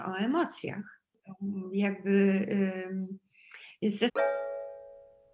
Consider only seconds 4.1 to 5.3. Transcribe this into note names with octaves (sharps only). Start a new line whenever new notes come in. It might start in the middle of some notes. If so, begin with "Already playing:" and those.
A4 B4 C#5 E5 G#5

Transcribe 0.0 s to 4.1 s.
o emocjach. Jakby to